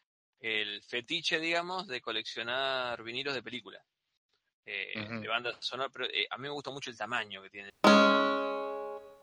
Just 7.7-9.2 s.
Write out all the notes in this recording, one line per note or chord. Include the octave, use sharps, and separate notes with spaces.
G#3 C#4